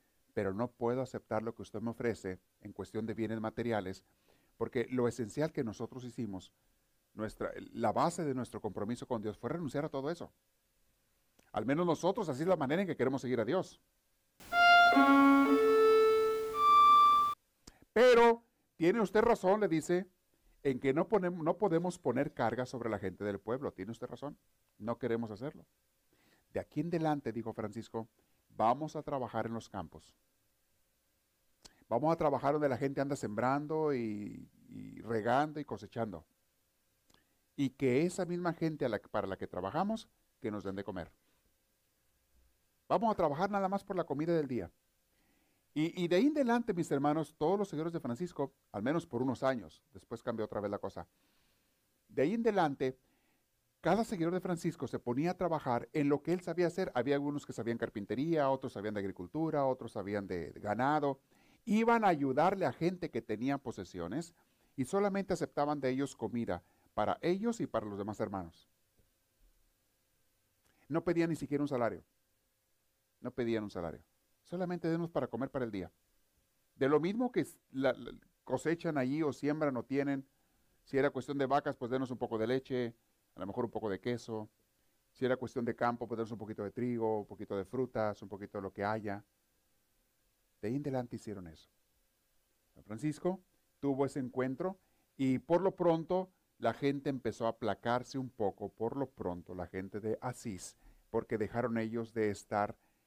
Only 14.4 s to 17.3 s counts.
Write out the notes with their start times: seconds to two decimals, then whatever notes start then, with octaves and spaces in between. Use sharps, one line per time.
14.53 F5
14.94 C#4
15.47 A4
16.55 D6